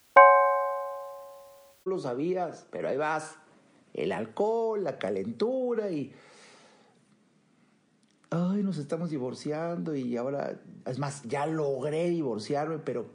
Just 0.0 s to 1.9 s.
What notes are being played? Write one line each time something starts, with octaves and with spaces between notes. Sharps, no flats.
C#5 F#5 G#5 C6 G6 C#7